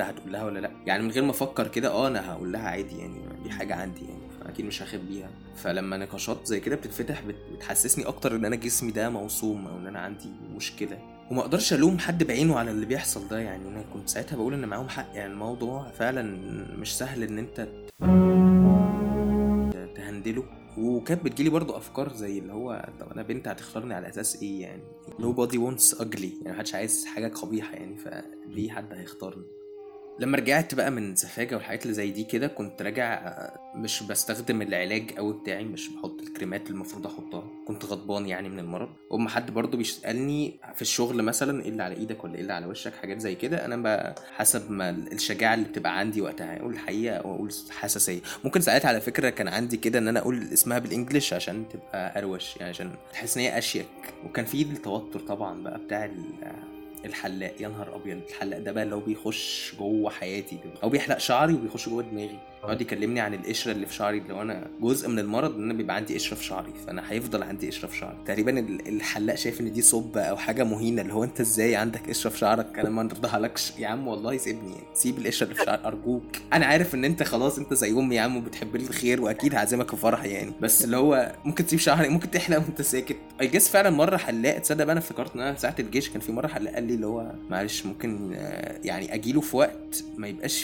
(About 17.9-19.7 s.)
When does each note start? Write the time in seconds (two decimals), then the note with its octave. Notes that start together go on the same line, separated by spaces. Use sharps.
18.02 F2 F#3
18.58 C#2 G#3